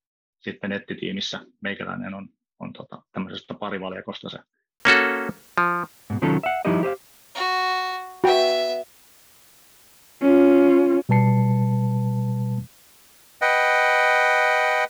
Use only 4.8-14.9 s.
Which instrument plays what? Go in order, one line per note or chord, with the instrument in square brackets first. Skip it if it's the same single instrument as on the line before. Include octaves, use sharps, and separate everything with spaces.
[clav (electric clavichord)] A#3 C#4 F#4 A4
F3
[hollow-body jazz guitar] G#2 B2
C3 D#3 F#3 C#4 F4 A4
E5 F#5
F3 G3 D#4 E4 G4 D#5
G4 C5 D#5 F5
[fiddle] F#4
[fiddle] B3 E5 [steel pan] F#4 G5
[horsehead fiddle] C#4 F4
[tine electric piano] B2 G3 B4 A5 C7 C#7
[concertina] B4 D#5 F#5 G5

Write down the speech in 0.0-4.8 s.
sitten nettitiimissä meikäläinen on, on tota, tämmöisestä parivaljakosta se